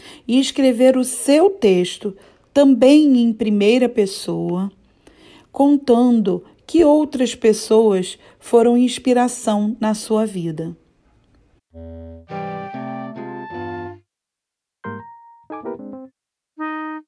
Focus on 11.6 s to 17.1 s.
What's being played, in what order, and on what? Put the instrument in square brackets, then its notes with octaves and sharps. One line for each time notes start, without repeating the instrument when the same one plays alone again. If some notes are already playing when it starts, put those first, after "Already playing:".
[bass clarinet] E2
[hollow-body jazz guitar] C2 G#2 G3 [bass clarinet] E3 [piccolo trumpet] D5 [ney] G5
[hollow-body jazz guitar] C3 [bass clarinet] A3 [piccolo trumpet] D5
[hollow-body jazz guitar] C3 G#3 [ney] F4 [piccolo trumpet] A5
[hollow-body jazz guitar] E2 B3 [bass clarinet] G2 [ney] F4
[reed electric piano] G#2 G3 A#3 A#4 C6 G6
A#5
D#4 A4 G#5 D6
A#3 B3 E4 G4 A#4 B4
G#3 C4 D4
C4
[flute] D#4